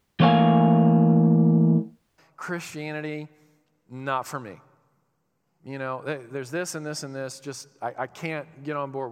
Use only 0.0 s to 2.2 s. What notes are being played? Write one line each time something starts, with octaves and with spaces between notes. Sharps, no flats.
E3 A3 A#3 C#5 F5 G#5